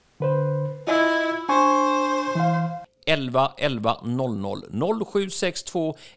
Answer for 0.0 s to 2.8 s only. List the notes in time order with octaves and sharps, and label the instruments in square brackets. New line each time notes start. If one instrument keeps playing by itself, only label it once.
[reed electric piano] D3 B4 C5
[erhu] E4 [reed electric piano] F4 D#5
[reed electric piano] D4 G#5 C#6 [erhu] C5
[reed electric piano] E3 F5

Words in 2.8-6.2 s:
11 11 00 0762